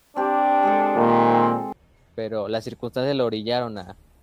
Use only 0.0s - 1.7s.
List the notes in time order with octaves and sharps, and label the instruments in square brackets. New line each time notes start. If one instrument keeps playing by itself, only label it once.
[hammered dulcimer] C4 G4 [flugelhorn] D4
[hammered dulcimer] G#3 G#4 A4
[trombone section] A#2 D#3
[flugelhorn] C4